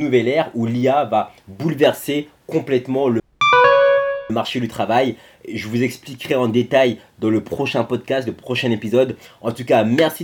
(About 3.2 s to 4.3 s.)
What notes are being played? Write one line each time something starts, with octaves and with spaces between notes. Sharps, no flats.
D6
B4
C#5